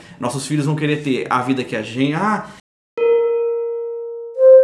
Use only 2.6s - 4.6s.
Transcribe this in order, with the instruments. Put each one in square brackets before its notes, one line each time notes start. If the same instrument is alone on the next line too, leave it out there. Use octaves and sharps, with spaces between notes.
[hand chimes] A#4
[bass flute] C5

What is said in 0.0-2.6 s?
Nossos filhos vão querer ter a vida que a gente. Ah,